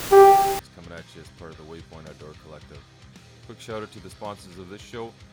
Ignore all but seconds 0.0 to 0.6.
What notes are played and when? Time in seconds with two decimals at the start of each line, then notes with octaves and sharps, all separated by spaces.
0.12 G4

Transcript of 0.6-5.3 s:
It's coming at you as part of the Waypoint Outdoor Collective. Quick shout out to the sponsors of this show